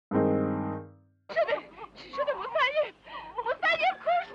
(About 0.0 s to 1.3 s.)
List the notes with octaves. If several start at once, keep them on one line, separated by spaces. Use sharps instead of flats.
G2 D#3 G#3 C4 D#4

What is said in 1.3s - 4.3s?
شده چی شده وای